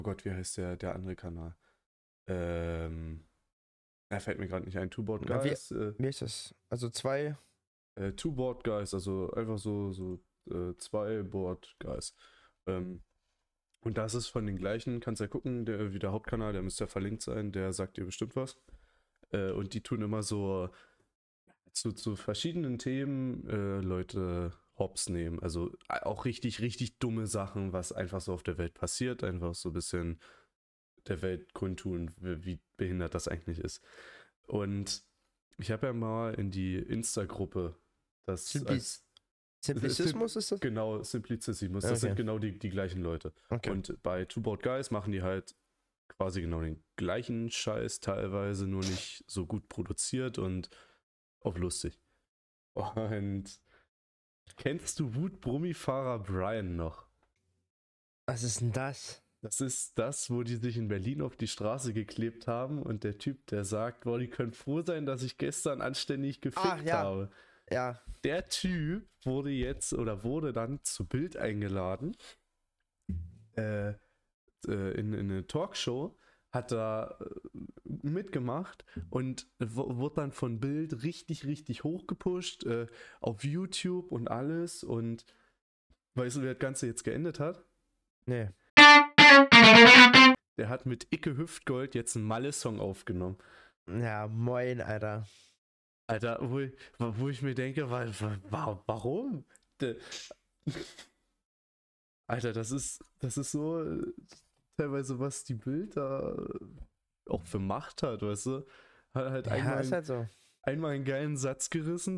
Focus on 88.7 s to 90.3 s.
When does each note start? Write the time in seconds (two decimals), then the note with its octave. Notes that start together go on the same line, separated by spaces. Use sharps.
88.78 D4
89.19 D4
89.29 C#4
89.53 A#3
89.64 A3
89.75 A#3
89.86 B3
89.94 C4
89.98 B3
90.15 C4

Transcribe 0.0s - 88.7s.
Gott, wie heißt der, der andere Kanal? Ähm, er fällt mir gerade nicht ein, Two Board Na, wie- Guys. Äh, Wie ist das? Also zwei. äh, Two Board Guys, also einfach so, so äh, zwei Board Guys. Ähm, und das ist von den gleichen, kannst ja gucken, der, wie der Hauptkanal, der müsste ja verlinkt sein, der sagt dir bestimmt was. Äh, und die tun immer so zu, zu verschiedenen Themen äh, Leute hops nehmen. Also auch richtig, richtig dumme Sachen, was einfach so auf der Welt passiert, einfach so ein bisschen der Welt kundtun, wie, behindert das eigentlich ist. Und ich habe ja mal in die Insta-Gruppe das Simpli als, Simplicismus ist das? genau Simplicissimus, das Okay. sind genau die, die gleichen Leute. Okay. Und bei Two Board Guys machen die halt quasi genau den gleichen Scheiß, teilweise nur nicht so gut produziert und auf lustig. Und kennst du Wutbrummifahrer Brian noch? Was ist denn das? Das ist das, wo die sich in Berlin auf die Straße geklebt haben und der Typ, der sagt, boah, die können froh sein, dass ich gestern anständig gefickt Ach, ja. habe. Ja. Der Typ wurde jetzt oder wurde dann zu Bild eingeladen äh, äh, in, in eine Talkshow, hat da äh, mitgemacht und wurde dann von Bild richtig, richtig hochgepusht äh, auf YouTube und alles. Und weißt du, wie das Ganze jetzt geendet hat? Nee.